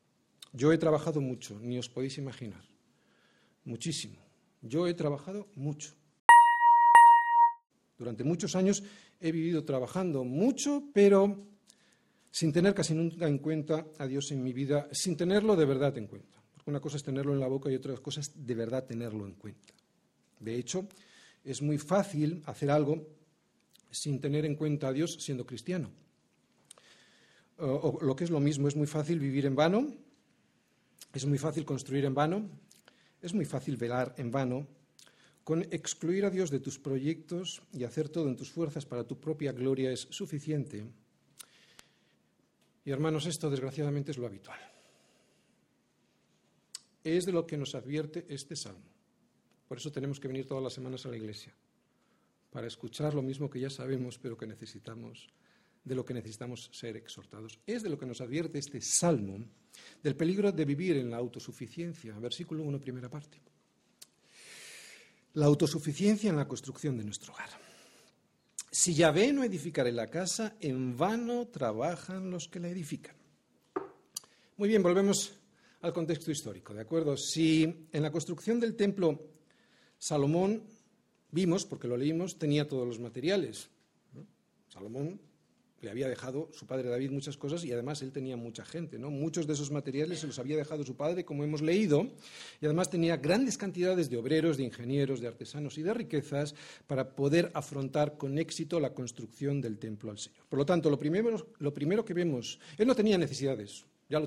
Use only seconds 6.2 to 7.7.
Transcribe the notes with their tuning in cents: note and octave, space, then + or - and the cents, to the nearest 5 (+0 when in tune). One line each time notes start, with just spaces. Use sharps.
A#5 +25
A#5 +15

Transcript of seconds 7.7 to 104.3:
Durante muchos años he vivido trabajando mucho, pero sin tener casi nunca en cuenta a Dios en mi vida, sin tenerlo de verdad en cuenta. Una cosa es tenerlo en la boca y otra cosa es de verdad tenerlo en cuenta. De hecho, es muy fácil hacer algo sin tener en cuenta a Dios siendo cristiano o lo que es lo mismo, es muy fácil vivir en vano, es muy fácil construir en vano, es muy fácil velar en vano, con excluir a Dios de tus proyectos y hacer todo en tus fuerzas para tu propia gloria es suficiente. Y hermanos, esto desgraciadamente es lo habitual. Es de lo que nos advierte este salmo. Por eso tenemos que venir todas las semanas a la iglesia, para escuchar lo mismo que ya sabemos, pero que necesitamos de lo que necesitamos ser exhortados. Es de lo que nos advierte este salmo, del peligro de vivir en la autosuficiencia. Versículo 1, primera parte. La autosuficiencia en la construcción de nuestro hogar. Si Yahvé no edificare la casa, en vano trabajan los que la edifican. Muy bien, volvemos al contexto histórico, ¿de acuerdo? Si en la construcción del templo Salomón vimos, porque lo leímos, tenía todos los materiales. Salomón le había dejado su padre David muchas cosas y además él tenía mucha gente, ¿no? Muchos de esos materiales se los había dejado su padre, como hemos leído, y además tenía grandes cantidades de obreros, de ingenieros, de artesanos y de riquezas para poder afrontar con éxito la construcción del templo al Señor. Por lo tanto, lo primero, lo primero que vemos, él no tenía necesidades, ya lo